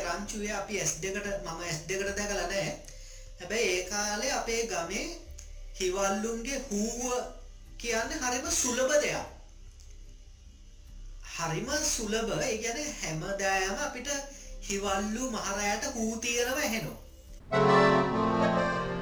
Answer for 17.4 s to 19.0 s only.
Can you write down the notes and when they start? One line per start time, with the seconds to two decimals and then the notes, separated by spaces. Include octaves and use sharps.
17.52 C#3 F#3 A3 C4 E5 F#5
17.67 D5 E5
18.11 A#2 F3 A3 C4
18.40 C#5 D#5
18.55 C5 D5
18.70 C3 F3 A#3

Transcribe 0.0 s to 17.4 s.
රංචුවේ අපි ඇස් දෙකට මම ඇස් දෙකට දැකල නෑ හැබැයි ඒ කාලේ අපේ ගමේ හිවල්ලුන්ගේ හූව කියන්න හරිම සුලබ දෙයක්. හරිම සුලබ ඉගැන හැමදෑම අපිට හිවල්ලු මහරයට හූතියරව හෙනෝ